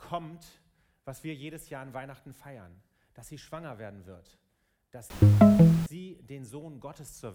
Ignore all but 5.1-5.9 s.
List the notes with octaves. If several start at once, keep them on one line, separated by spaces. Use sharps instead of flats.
G#2
G#3 E5
E3